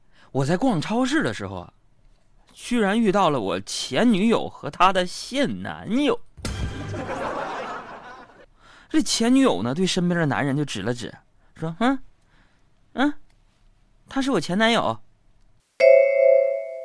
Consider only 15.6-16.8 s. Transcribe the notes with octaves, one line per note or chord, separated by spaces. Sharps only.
C5 C#5 E5